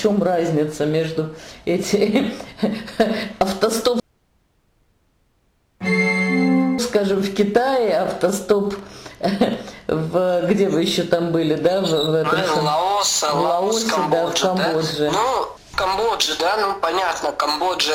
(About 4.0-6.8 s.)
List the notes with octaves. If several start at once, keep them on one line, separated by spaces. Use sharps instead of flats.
F#3 A4 C7
C4